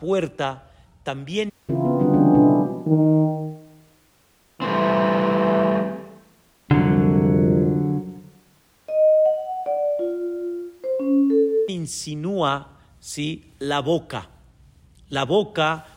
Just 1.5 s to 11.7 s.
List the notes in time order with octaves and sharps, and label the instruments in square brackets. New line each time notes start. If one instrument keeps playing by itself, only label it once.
[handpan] C#3 E3 C4 E4 F4 A#4
B3
D3 F#3 G3 C4 D4 D#4
D3 E3 F3 G#3 C#4
B2 D4 E4
[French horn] D#3
[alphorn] E3 [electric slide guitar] G3 A3 C4
[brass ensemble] C2 F2 [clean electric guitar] D3 F#3
[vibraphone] D#5
F#5
D5
F4
C5
C#4
A4